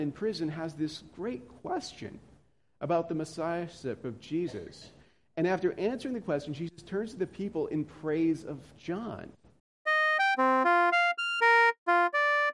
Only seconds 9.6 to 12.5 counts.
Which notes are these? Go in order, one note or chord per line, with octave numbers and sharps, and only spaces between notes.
D#5
G5
C4
F4
F5
F6
A#4
F4
D5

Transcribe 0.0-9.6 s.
in prison has this great question about the messiahship of Jesus. And after answering the question, Jesus turns to the people in praise of John.